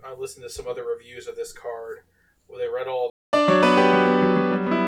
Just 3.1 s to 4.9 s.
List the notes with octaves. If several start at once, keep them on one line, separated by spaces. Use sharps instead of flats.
D4 D5
F#3 C#5
B3 B4
B3 G4
F#3
B3
F#3
F#3
G3
B3
E4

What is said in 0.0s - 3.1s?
I listened to some other reviews of this card where they read all